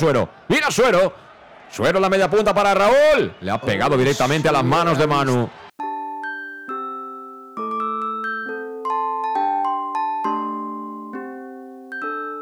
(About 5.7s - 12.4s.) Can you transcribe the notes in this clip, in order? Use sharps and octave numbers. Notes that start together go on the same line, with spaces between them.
D4 G4 A5
G6
C4 G4 E6
A3 E4 A4 D6
D6
E6
E6
G6
C4 A4
C6
A5
A5
D4 G4 G5
C6
A5
A3 D4 G4 C6
C4 G4
G6
D4 A4 E6